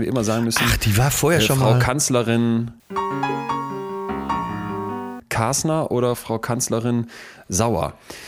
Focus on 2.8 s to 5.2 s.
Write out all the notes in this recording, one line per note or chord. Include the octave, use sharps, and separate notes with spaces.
G3
A#5 C#6
C#3
G#5 B5
A#3
C#3 A#5 C#6
G3
G3
C#2
A#1 A#5 C#6
G#2
G3
B3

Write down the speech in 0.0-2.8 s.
wir immer sagen müssen. Ach, die war vorher äh, schon Frau mal. Frau Kanzlerin